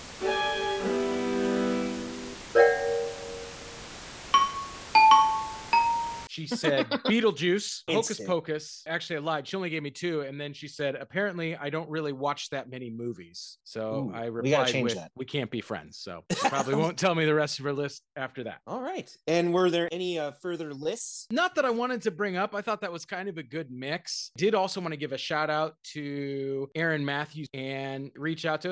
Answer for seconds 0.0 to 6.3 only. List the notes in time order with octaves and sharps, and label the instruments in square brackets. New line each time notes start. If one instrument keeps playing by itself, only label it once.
[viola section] G4 A4 D5 G#5
G3 B3 E4
[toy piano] A#4 C#5 D5 E5 F#5 G5
[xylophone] C#6
A5
C#6
A#5